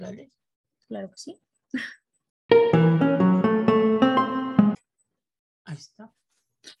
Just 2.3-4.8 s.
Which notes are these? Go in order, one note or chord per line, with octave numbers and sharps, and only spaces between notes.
A#4
E3
C#4
F#3
A3
A3
C4
C6
G#3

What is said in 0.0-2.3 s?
la ley. Claro que sí.